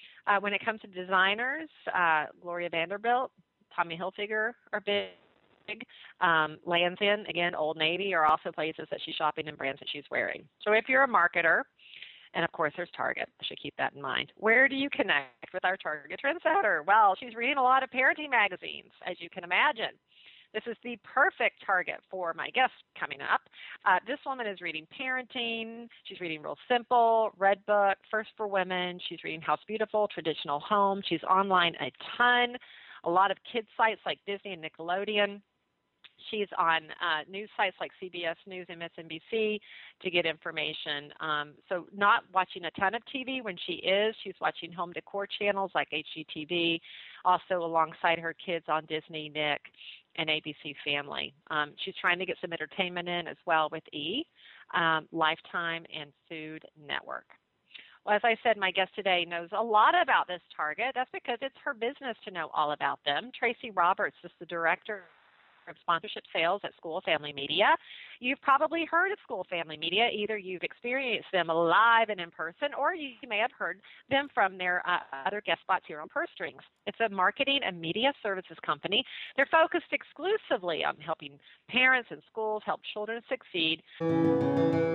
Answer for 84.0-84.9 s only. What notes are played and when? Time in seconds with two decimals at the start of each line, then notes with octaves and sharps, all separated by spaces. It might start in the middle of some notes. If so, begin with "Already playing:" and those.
Already playing: E3
84.09 C#3
84.24 B3
84.41 C#3
84.57 E3
84.73 E3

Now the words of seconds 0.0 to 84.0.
Uh, when it comes to designers, uh, Gloria Vanderbilt, Tommy Hilfiger are big. Um, Lands End, again, Old Navy are also places that she's shopping and brands that she's wearing. So if you're a marketer, and of course, there's Target. I should keep that in mind. Where do you connect with our Target trendsetter? Well, she's reading a lot of parenting magazines, as you can imagine. This is the perfect target for my guest coming up. Uh, this woman is reading Parenting. She's reading Real Simple, Redbook, First for Women. She's reading House Beautiful, Traditional Home. She's online a ton. A lot of kids sites like Disney and Nickelodeon. She's on uh, news sites like CBS News, and MSNBC to get information. Um, so, not watching a ton of TV when she is. She's watching home decor channels like HGTV, also alongside her kids on Disney, Nick, and ABC Family. Um, she's trying to get some entertainment in as well with E, um, Lifetime, and Food Network. Well, as I said, my guest today knows a lot about this target. That's because it's her business to know all about them. Tracy Roberts is the director of sponsorship sales at School Family Media. You've probably heard of School Family Media. Either you've experienced them live and in person, or you may have heard them from their uh, other guest spots here on Purse Strings. It's a marketing and media services company. They're focused exclusively on helping parents and schools help children succeed